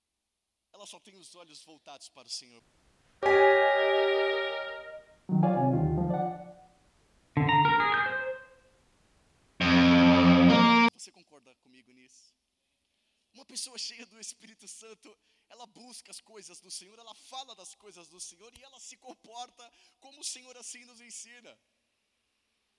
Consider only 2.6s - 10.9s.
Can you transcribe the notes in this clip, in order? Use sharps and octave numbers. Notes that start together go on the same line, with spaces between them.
G4 A#4 C#5 D#5 G#5 B6
D#3 F#3
F4 C#5 D5 F5 G#5
C3
D#2 D3 D#3 F4
F3
D5 F#5
D3
A#5
A#4
G#4
G6
C5
F2
A#3 A#4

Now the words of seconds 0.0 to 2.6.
ela só tem os olhos voltados para o Senhor.